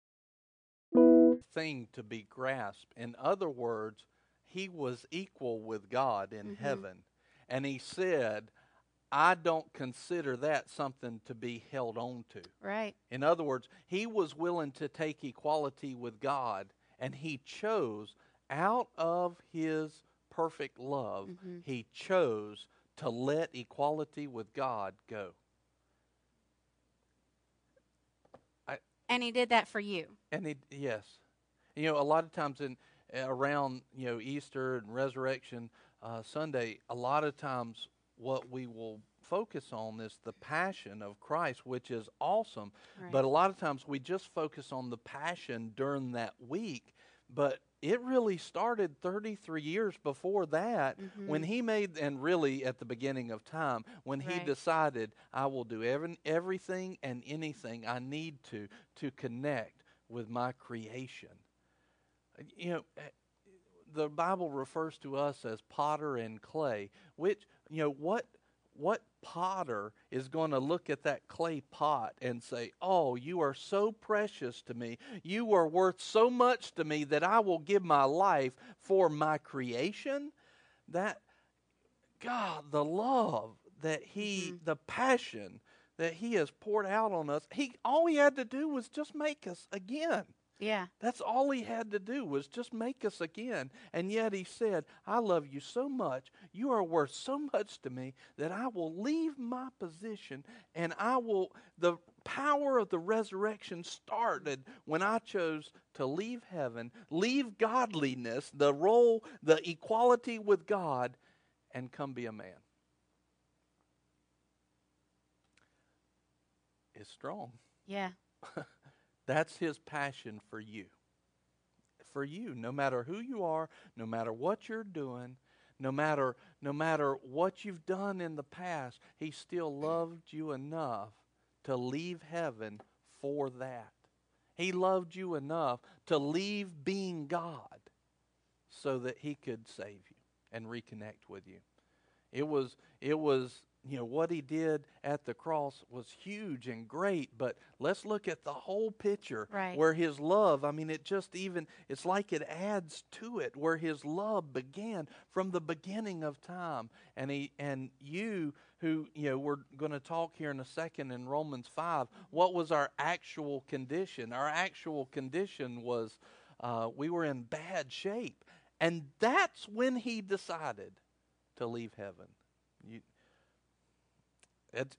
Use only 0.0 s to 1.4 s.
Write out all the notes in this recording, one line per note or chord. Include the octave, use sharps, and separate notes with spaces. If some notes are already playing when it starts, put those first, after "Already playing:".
B3 E4 B4